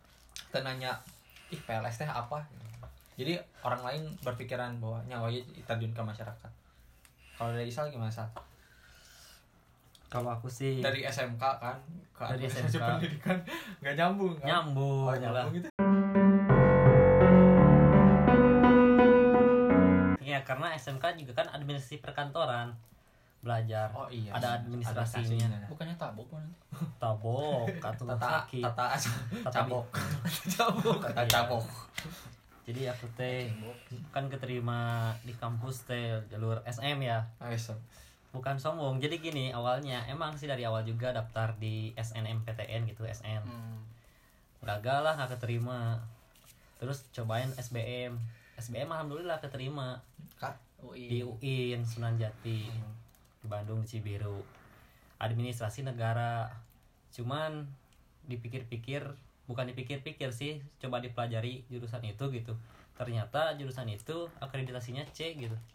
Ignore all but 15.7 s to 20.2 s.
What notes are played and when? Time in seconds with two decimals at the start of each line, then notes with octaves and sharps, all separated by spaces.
15.79 G3
16.15 G3
16.49 F#1
16.86 F#1
17.21 F#3
17.57 D2
17.92 G3
18.28 B3
18.63 B3
18.99 B3
19.34 B3
19.70 F#2